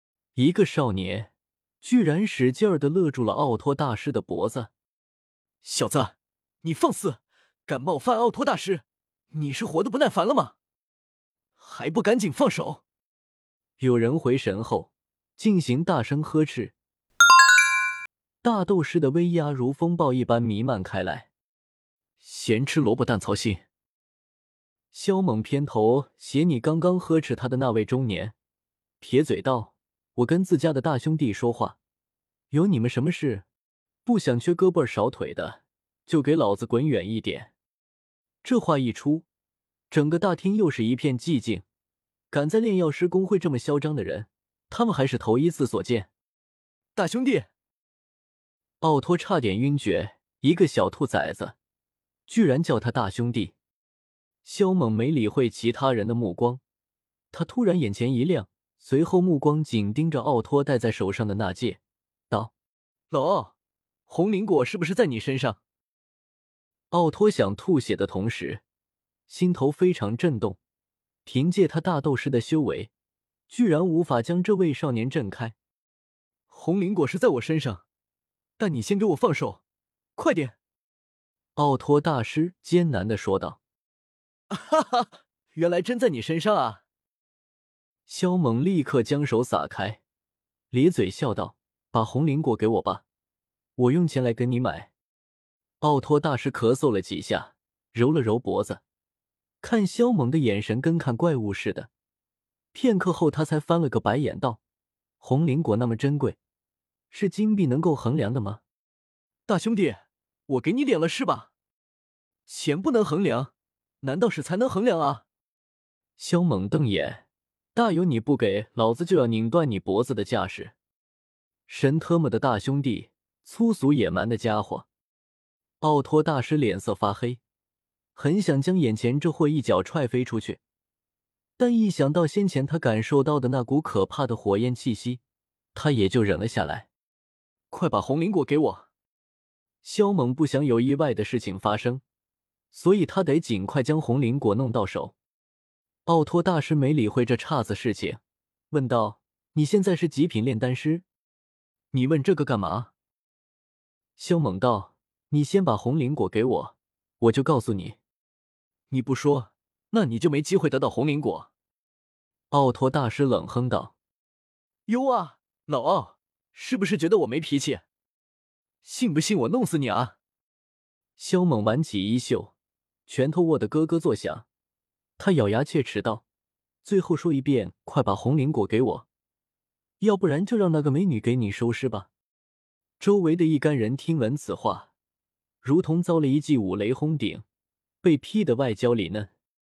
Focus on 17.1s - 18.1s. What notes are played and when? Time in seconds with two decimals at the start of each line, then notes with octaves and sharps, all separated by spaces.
17.20 F6
17.30 C6
17.39 G#6
17.49 F#6
17.58 D7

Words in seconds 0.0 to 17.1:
一个少年居然使劲儿的勒住了奥托大师的脖子。小子，你放肆，敢冒犯奥托大师！你是活得不耐烦了吗？还不赶紧放手！有人回神后进行大声呵斥，